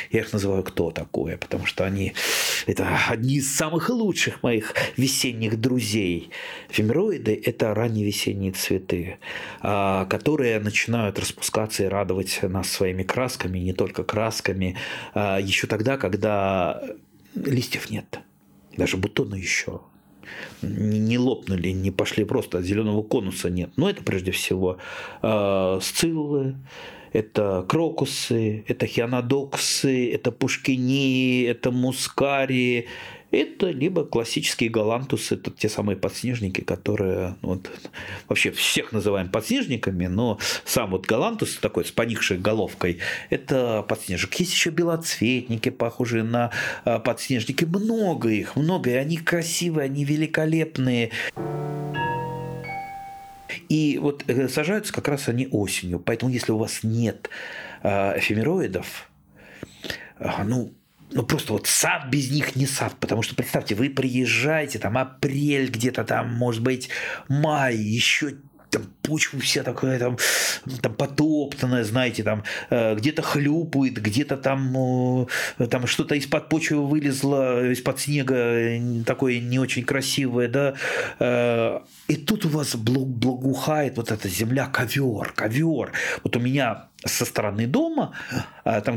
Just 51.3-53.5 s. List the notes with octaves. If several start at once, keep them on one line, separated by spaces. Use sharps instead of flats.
D3 F#3 E4 F4
F1 A#5 G#6 E7 F7
G5 C#7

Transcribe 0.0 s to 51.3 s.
я их называю кто такое, потому что они это одни из самых лучших моих весенних друзей. Эфемероиды– это ранние весенние цветы, а, которые начинают распускаться и радовать нас своими красками, не только красками, а, еще тогда, когда листьев нет, даже бутона еще не лопнули, не пошли просто, зеленого конуса нет. Но это прежде всего э, сциллы, это крокусы, это хианодоксы, это пушкини, это мускари, это либо классические галантусы, это те самые подснежники, которые ну, вот, вообще всех называем подснежниками, но сам вот галантус такой с поникшей головкой, это подснежник. Есть еще белоцветники, похожие на а, подснежники, много их, много, и они красивые, они великолепные,